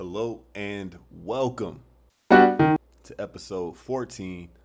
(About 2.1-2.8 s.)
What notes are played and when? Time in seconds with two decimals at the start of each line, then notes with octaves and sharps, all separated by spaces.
2.30 G3 B3 D4 F#4
2.59 D#3